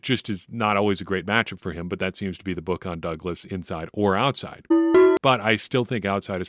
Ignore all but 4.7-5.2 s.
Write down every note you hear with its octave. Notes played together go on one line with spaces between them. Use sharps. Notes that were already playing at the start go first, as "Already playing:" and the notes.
Already playing: E4
F#4